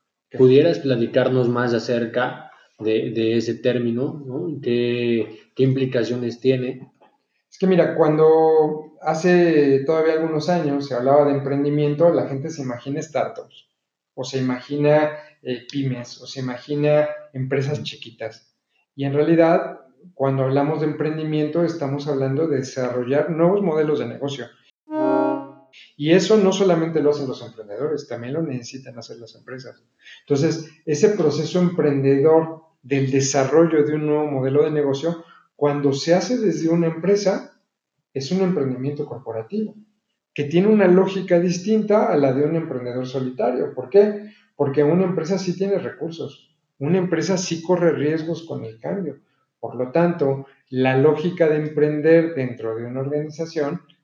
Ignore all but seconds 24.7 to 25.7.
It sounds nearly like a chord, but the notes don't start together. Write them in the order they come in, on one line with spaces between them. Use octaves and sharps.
D#4 C3 C#4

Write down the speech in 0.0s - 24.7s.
¿Pudieras platicarnos más acerca de, ese término? ¿Qué, implicaciones tiene? Es que mira, cuando hace todavía algunos años se hablaba de emprendimiento, la gente se imagina startups, o se imagina eh, pymes, o se imagina empresas chiquitas. Y en realidad, cuando hablamos de emprendimiento, estamos hablando de desarrollar nuevos modelos de negocio.